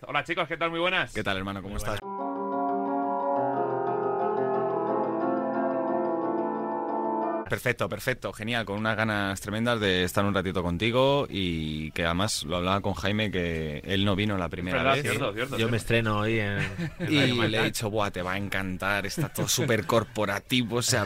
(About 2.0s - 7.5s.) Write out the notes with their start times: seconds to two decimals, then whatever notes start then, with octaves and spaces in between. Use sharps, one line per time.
2.02 G3
2.18 A#3 C#4
2.35 G3
2.52 A#3 C#4
2.69 G3
2.85 A#3 C#4
3.02 G3
3.20 A#3 C#4
3.36 C3
3.53 F3 G#3
3.70 C3
3.87 F3 G#3
4.03 C3
4.19 F3 G#3
4.37 C3
4.54 F3 G#3
4.70 E3
4.87 A3 C4 F4
5.03 E3
5.20 A3 C4 F4
5.37 E3
5.53 A3 C4 F4
5.71 E3
5.87 A3 C4 F4
6.05 E3
6.21 A3 D4 F4
6.38 E3
6.55 A3 D4 F4
6.71 E3
6.88 A3 D4 F4
7.04 E3
7.21 A3 D4 F4